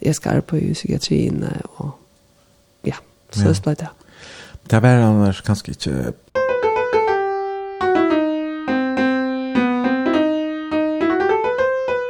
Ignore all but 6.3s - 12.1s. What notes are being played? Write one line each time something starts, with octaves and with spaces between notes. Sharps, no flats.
C5
B4
A4
B4
A4
G4
F#4
E4
D#4
C4
C4
B3
C4
E4
D#4
D#4
E4
F#4
G4
A4
B4
C5
B4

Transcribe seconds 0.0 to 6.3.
jeg skal på i psykiatrien og ja, så ja. det ble det. Det var annars kanskje ikke,